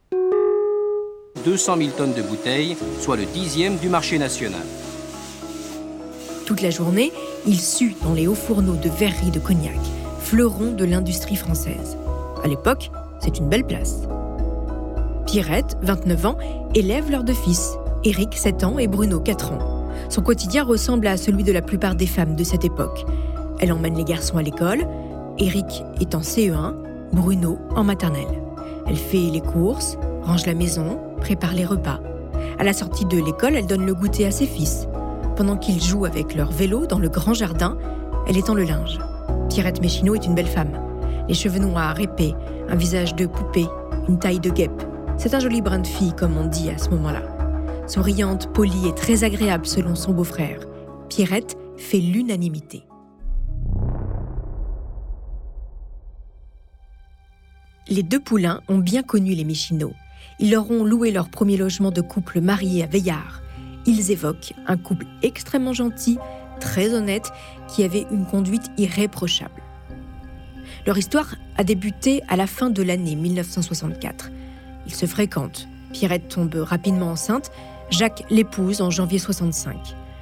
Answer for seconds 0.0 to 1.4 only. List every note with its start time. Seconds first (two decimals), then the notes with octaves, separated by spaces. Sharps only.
0.12 F#4
0.32 G#4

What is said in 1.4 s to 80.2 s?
200 000 tonnes de bouteilles, soit le dixième du marché national. Toute la journée, il sue dans les hauts fourneaux de verrerie de Cognac, fleuron de l'industrie française. À l'époque, c'est une belle place. Pierrette, 29 ans, élève leurs deux fils, Éric, 7 ans, et Bruno, 4 ans. Son quotidien ressemble à celui de la plupart des femmes de cette époque. Elle emmène les garçons à l'école. Eric est en CE1, Bruno en maternelle. Elle fait les courses, range la maison, prépare les repas. À la sortie de l'école, elle donne le goûter à ses fils. Pendant qu'ils jouent avec leur vélo dans le grand jardin, elle étend le linge. Pierrette Méchineau est une belle femme. Les cheveux noirs, épais, un visage de poupée, une taille de guêpe. C'est un joli brin de fille, comme on dit à ce moment-là. Souriante, polie et très agréable selon son beau-frère. Pierrette fait l'unanimité. Les deux poulains ont bien connu les Méchineaux. Ils leur ont loué leur premier logement de couple marié à Veillard. Ils évoquent un couple extrêmement gentil, très honnête, qui avait une conduite irréprochable. Leur histoire a débuté à la fin de l'année 1964. Ils se fréquentent. Pierrette tombe rapidement enceinte. Jacques l'épouse en janvier 65.